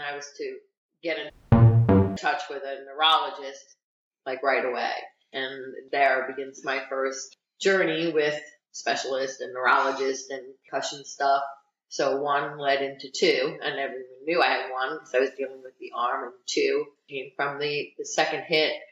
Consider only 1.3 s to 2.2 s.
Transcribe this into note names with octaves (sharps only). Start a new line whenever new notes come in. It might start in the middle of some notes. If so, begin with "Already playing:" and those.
A#2
G2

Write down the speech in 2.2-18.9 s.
touch with a neurologist like right away, and there begins my first journey with specialist and neurologist and concussion stuff. So one led into two, and everyone knew I had one because I was dealing with the arm, and two came from the, the second hit